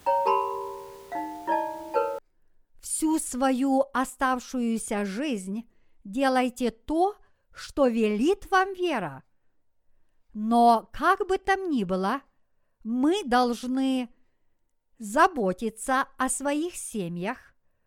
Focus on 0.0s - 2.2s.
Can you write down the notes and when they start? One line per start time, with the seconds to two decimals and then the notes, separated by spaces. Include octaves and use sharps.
0.06 C#5 G5 A#5
0.26 G4 A#4 A5 B5 C6
1.12 D#4 F5
1.47 E4 D5 D#5 A5
1.94 A#4 B4 C#5 A5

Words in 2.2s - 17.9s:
Всю свою оставшуюся жизнь делайте то, что велит вам вера. Но как бы там ни было, мы должны заботиться о своих семьях,